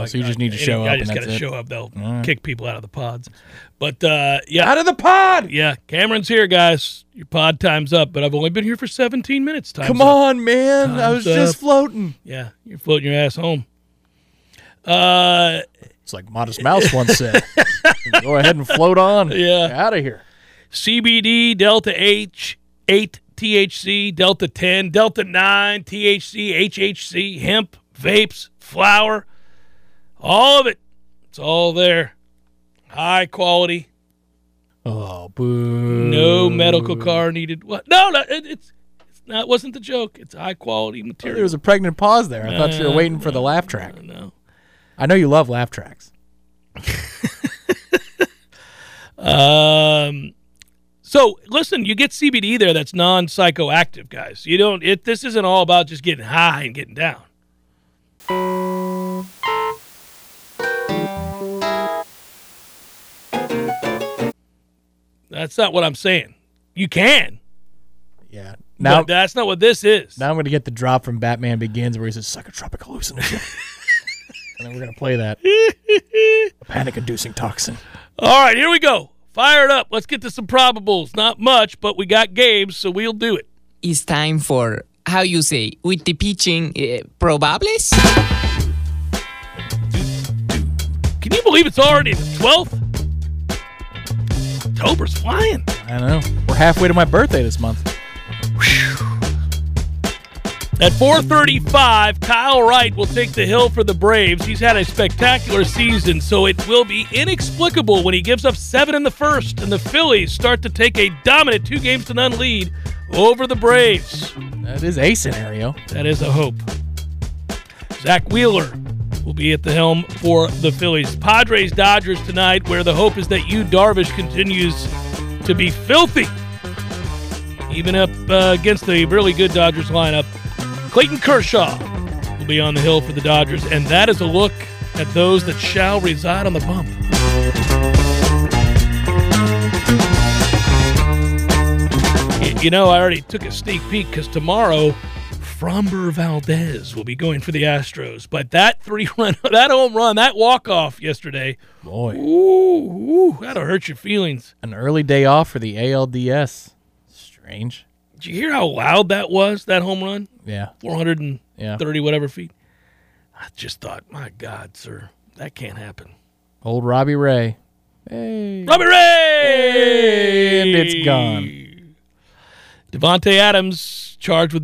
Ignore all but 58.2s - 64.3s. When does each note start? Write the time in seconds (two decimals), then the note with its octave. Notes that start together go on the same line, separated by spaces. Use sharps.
58.29 F#3 B5
59.43 A4 A#5 C6
60.59 F#4 A#4 B4 G5
60.89 D#3 F3 G3 G#3
61.17 E2
61.41 G3
61.61 E4 G#4 A#4
63.34 D#3 F3 B3 G#4 G#5
63.49 C3 D#3 A#3
63.68 F#5
63.82 D2 A2 E3 F4 F#4 D5
64.00 G#4 C#5
64.18 B1 C3 A#3 D4 A4